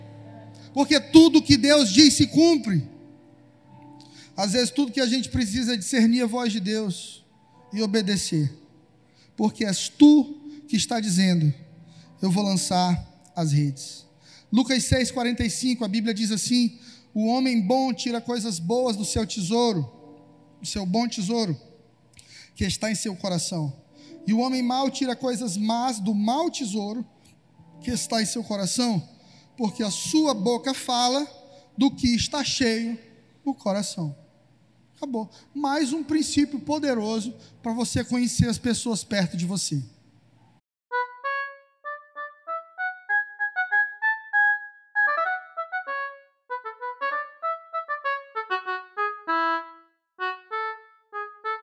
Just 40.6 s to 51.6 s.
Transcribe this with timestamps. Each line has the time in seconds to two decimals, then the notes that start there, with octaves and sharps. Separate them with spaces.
40.92 B4
41.24 C#5
41.85 D5
42.16 D5
42.48 E5
42.79 F#5
43.09 G#5
43.40 G#5
43.56 F#5
43.72 G#5
44.03 A5
44.33 G#5
44.96 G#5
45.08 D5
45.17 E5
45.25 F#5
45.57 E5
45.73 F#5
45.87 C#5
46.50 B4
46.65 A4
46.81 B4
47.01 C#5
47.12 D5
47.43 E5
47.74 E5
47.89 D5
48.05 C#5
48.36 A4
48.50 F#4
48.67 F#4
48.97 G#4
49.28 E4
50.21 F#4
50.52 A4
51.13 G#4
51.45 A4